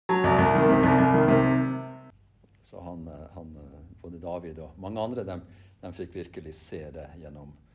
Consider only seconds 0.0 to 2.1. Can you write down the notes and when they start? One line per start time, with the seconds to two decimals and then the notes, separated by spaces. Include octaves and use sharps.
0.09 F#3
0.24 C2
0.38 C2
0.54 D#3
0.69 C3
0.83 C2
0.99 C2
1.14 D#3
1.28 C3